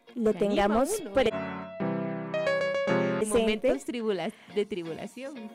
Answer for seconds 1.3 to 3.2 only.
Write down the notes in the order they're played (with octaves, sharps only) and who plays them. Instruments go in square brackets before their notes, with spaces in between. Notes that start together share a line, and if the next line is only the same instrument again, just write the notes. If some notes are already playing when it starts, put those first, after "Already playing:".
Already playing: [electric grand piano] F#2 D3 F#3 A3 C#4 E5
C3 E3 G3
D#5
C#5
C#5
C#5
C3 F3 G#3 C#5